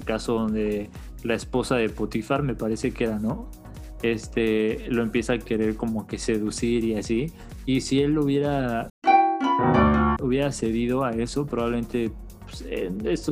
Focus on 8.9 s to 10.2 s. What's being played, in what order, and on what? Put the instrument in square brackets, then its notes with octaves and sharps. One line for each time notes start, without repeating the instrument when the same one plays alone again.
[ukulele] E4 F#4 G5
C#4 F4 B5
[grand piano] D#2 B2
[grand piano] D2 [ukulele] F#4 D5
[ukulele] F4